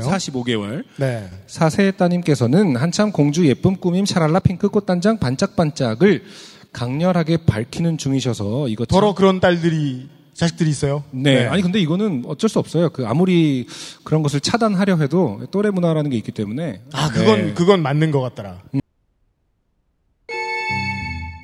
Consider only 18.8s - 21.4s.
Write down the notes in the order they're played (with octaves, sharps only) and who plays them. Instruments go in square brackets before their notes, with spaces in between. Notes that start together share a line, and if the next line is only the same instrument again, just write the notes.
[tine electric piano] F#4 A#4 [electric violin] A5 C#7
[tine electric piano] G2 C3 G3
E2